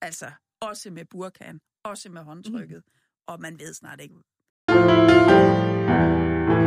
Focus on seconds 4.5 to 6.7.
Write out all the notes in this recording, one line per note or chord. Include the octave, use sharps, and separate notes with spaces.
A2 F3 F4
E4
F4
A2 F3 G3 G4
E2 E3 G3
A2 E3